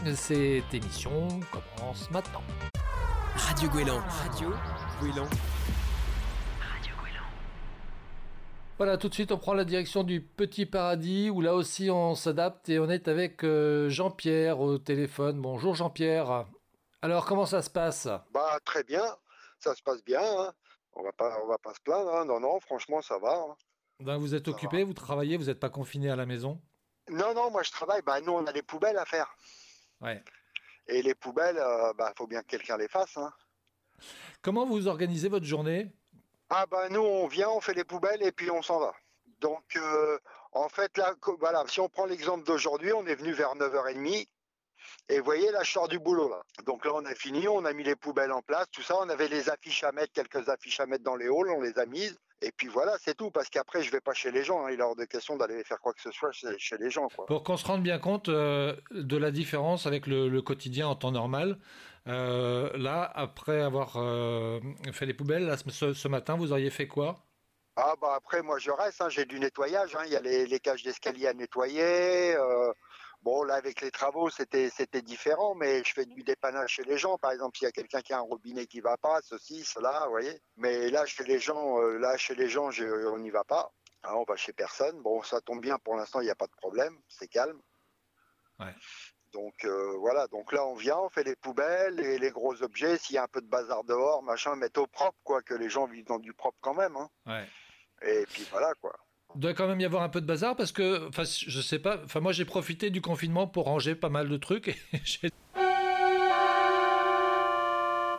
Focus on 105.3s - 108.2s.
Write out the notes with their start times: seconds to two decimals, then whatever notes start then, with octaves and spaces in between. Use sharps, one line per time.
105.55 F#4 F#5 G5
106.30 F4 D5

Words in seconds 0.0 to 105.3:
cette émission commence maintenant. Radio Gouélan. Radio Gouélan. Voilà, tout de suite, on prend la direction du Petit Paradis, où là aussi on s'adapte et on est avec euh, Jean-Pierre au téléphone. Bonjour Jean-Pierre. Alors, comment ça se passe? Bah très bien, ça se passe bien. Hein. On va pas, on va pas se plaindre. Hein. Non, non, franchement, ça va. Hein. Ben, Vous êtes Ça occupé, vous travaillez, vous n'êtes pas confiné à la maison? Non, non, moi je travaille. Bah nous, on a des poubelles à faire. Ouais. Et les poubelles, euh, bah faut bien que quelqu'un les fasse. Hein. Comment vous organisez votre journée? Ah bah nous, on vient, on fait les poubelles et puis on s'en va. Donc euh, en fait là, voilà, si on prend l'exemple d'aujourd'hui, on est venu vers 9h30. Et vous voyez, là, je sors du boulot, là. Donc là, on a fini, on a mis les poubelles en place, tout ça. On avait les affiches à mettre, quelques affiches à mettre dans les halls, on les a mises. Et puis voilà, c'est tout. Parce qu'après, je vais pas chez les gens. hein. Il est hors de question d'aller faire quoi que ce soit chez, chez les gens, quoi. Pour qu'on se rende bien compte euh, de la différence avec le, le quotidien en temps normal, euh, là, après avoir euh, fait les poubelles, là, ce, ce matin, vous auriez fait quoi? Ah bah après, moi, je reste. hein. J'ai du nettoyage. hein. Il y a les, les cages d'escalier à nettoyer. euh, Bon, là, avec les travaux, c'était c'était différent, mais je fais du dépannage chez les gens. Par exemple, s'il y a quelqu'un qui a un robinet qui va pas, ceci, cela, vous voyez. Mais là, chez les gens, euh, là, chez les gens, je- on n'y va pas. Ah, on va chez personne. Bon, ça tombe bien. Pour l'instant, il n'y a pas de problème. C'est calme. Ouais. Donc euh, voilà. Donc là, on vient, on fait les poubelles et les gros objets. S'il y a un peu de bazar dehors, machin, mettre au propre, quoi, que les gens vivent dans du propre quand même. Hein. Ouais. Et puis voilà, quoi. Il doit quand même y avoir un peu de bazar parce que, enfin, je sais pas, enfin, moi j'ai profité du confinement pour ranger pas mal de trucs et j'ai